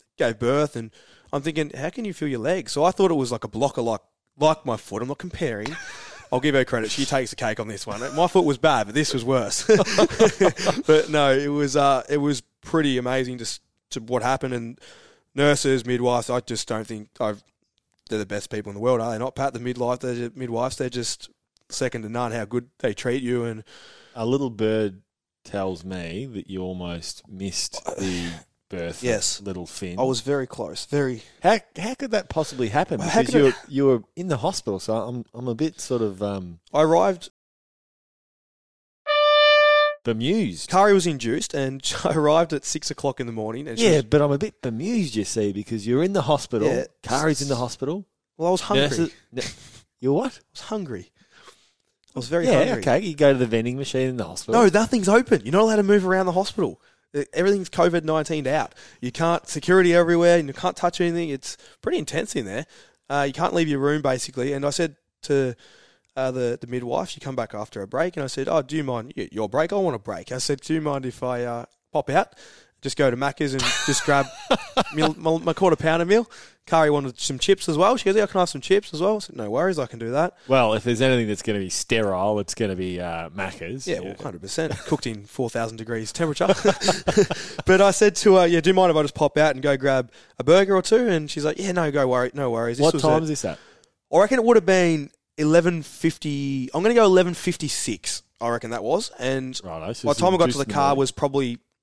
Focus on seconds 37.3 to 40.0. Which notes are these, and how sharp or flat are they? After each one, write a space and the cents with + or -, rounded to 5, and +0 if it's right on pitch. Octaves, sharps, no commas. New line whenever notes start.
D5 +20